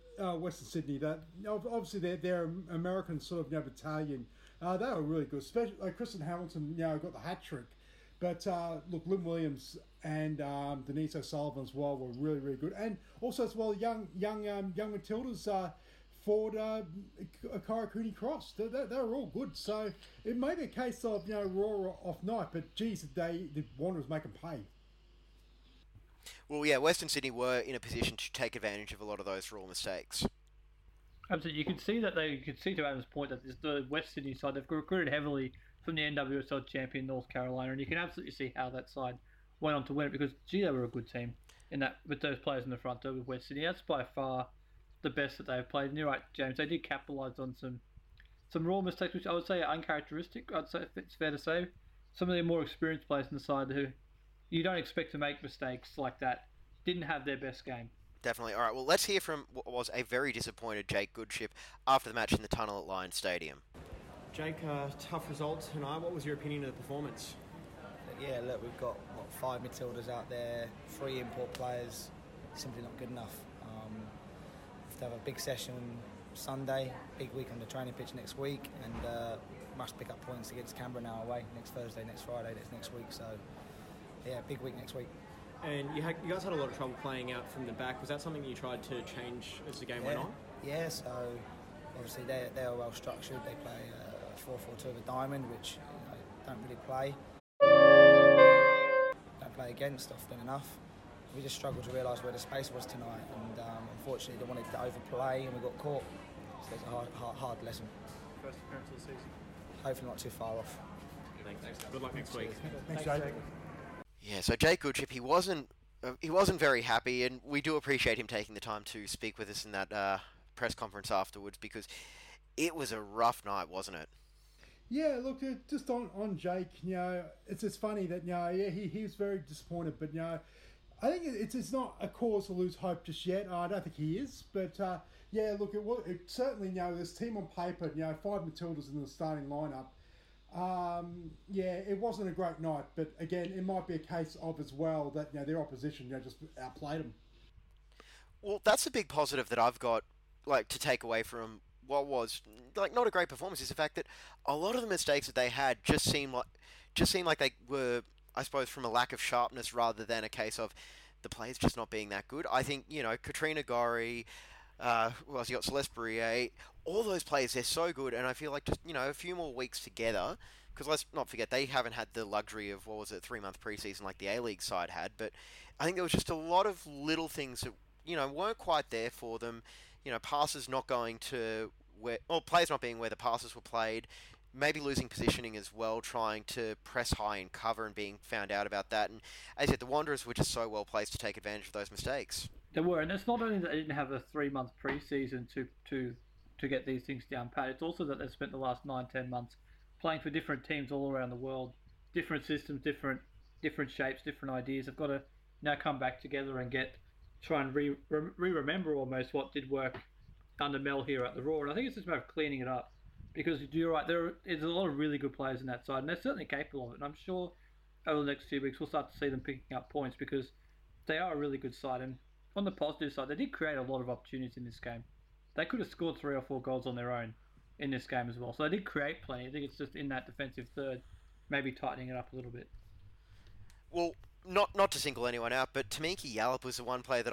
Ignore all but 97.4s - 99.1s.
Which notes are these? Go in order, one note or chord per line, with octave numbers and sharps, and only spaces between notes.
E2 C#3 C#5 D5
C5